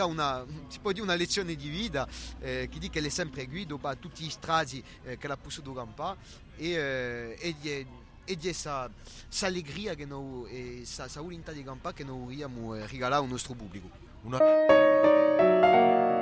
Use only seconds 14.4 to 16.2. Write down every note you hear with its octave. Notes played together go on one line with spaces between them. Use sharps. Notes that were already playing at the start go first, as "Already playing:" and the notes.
Already playing: D#4 D#5
D#4 C#5
D#4 D5
F#3 E5
F5
A#3 F#5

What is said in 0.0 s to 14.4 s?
una, una lezione di vita, eh, che dice che è sempre guido a tutti i strati eh, che l'ha potuto campare e, eh, e di, e di questa allegria che noi, e questa volontà di campare che noi vogliamo eh, regalare al nostro pubblico. Una